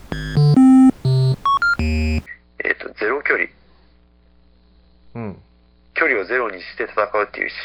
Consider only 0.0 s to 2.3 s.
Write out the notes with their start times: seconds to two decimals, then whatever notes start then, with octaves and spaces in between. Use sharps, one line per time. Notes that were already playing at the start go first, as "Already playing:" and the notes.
0.12 G#1
0.37 D3
0.57 C4
1.05 C3
1.45 C#6
1.62 F6
1.79 D#2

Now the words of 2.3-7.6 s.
えっ、と、ゼロ距離、うん。距離をゼロにして戦うっていう